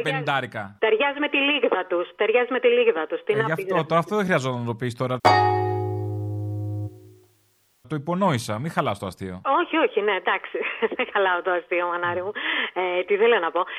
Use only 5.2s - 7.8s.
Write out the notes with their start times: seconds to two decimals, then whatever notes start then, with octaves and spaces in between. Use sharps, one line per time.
5.25 G#2 F#4 G#4 A#5